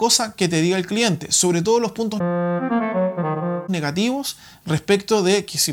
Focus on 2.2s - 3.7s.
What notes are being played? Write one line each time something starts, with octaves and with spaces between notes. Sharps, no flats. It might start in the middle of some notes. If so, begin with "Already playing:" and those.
Already playing: F3
C4
A#3
A3
F#3
F3
D#3
D#3
F3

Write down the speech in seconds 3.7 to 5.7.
negativos respecto de que si